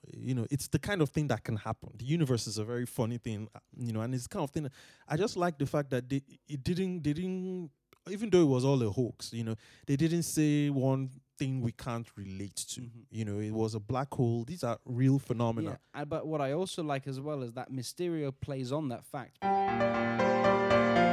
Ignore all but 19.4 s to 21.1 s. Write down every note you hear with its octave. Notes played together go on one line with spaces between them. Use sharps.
G3 G5
A#2
D5
A#2
G3 C5
G3 D5
A#2 D5
F3 F5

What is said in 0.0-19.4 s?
You know, it's the kind of thing that can happen. The universe is a very funny thing, you know, and it's kind of thing. I just like the fact that they it didn't they didn't even though it was all a hoax, you know, they didn't say one thing we can't relate to. Mm-hmm. You know, it was a black hole. These are real phenomena. Yeah, but what I also like as well is that Mysterio plays on that fact